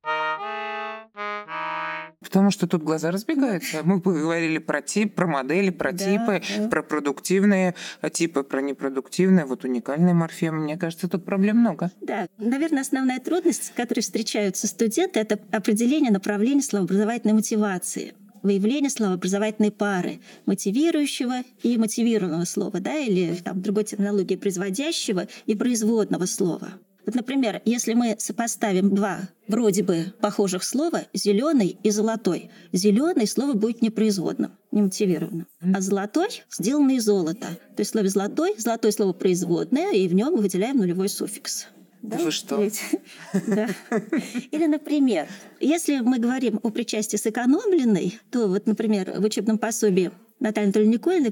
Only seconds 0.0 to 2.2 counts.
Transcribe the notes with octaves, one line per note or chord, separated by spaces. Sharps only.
D#3 A#4 D#5
A3 G#4
G#3
E3 D#4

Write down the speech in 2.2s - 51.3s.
Потому что тут глаза разбегаются. Мы поговорили про тип, про модели, про да, типы, да. про продуктивные типы, про непродуктивные, вот уникальные морфемы. Мне кажется, тут проблем много. Да, наверное, основная трудность, с которой встречаются студенты, это определение направления словообразовательной мотивации. выявление словообразовательной пары мотивирующего и мотивированного слова, да, или там другой терминологии производящего и производного слова. Вот, например, если мы сопоставим два вроде бы похожих слова зеленый и золотой, зеленый слово будет непроизводным, немотивированным, а золотой сделанный из золота. То есть в слове золотой золотой слово производное, и в нем мы выделяем нулевой суффикс. Да? Вы что? Да. Или, например, если мы говорим о причастии сэкономленной, то вот, например, в учебном пособии Натальи Анатольевны Николиной